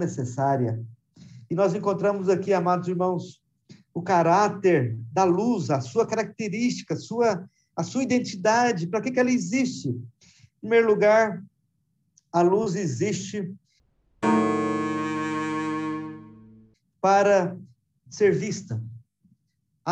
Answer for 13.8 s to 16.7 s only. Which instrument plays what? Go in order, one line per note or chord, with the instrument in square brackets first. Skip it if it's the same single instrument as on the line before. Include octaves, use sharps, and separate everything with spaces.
[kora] A2 F#3 [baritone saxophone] D#3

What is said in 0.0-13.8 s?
necessária. E nós encontramos aqui, amados irmãos, o caráter da luz, a sua característica, a sua, a sua identidade, para que, que ela existe? Em primeiro lugar, a luz existe